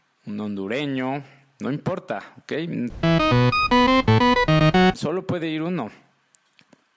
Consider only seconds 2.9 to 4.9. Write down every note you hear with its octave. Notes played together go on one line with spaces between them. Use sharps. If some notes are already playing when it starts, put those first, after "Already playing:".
E3
D#4
B2
D#6
B3
C4
A2
B3
B4
D#3
D#3
F#3